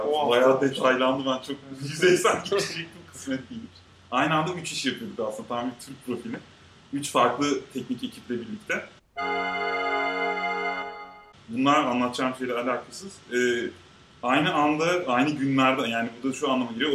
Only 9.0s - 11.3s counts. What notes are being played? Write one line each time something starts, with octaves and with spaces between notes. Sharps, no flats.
F#2 G#4 F5 F#6